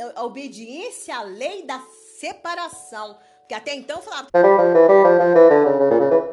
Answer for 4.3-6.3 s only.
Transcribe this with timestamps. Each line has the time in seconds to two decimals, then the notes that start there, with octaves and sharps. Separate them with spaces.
4.35 F3
4.43 G3
4.58 F3
4.75 E3
4.89 G3
5.04 F3
5.19 F3
5.35 E3
5.50 D3
5.66 C#3
5.80 C#3
5.91 A#2
6.00 C#3
6.11 E3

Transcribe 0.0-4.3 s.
a obediência à lei da separação. Porque até então eu falava,